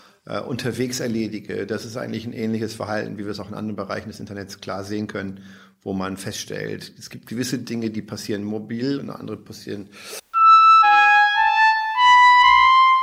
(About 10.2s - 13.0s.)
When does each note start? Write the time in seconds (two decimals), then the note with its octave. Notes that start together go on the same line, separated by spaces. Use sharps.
10.35 E6
10.83 G#5
11.37 A5
11.98 B5
12.44 C6